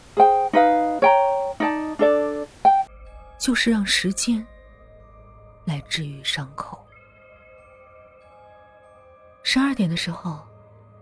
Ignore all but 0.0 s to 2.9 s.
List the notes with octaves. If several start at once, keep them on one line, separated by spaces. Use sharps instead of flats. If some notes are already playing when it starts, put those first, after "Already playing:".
G#4 C5 G5
D#4 B4 F5
C#5 G5 A#5
D#4 D5 A5
D4 A4 D5
G5